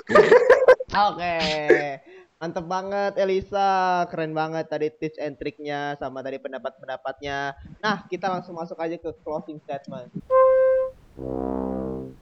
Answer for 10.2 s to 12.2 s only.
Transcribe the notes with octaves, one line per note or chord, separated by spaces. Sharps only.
C5
C2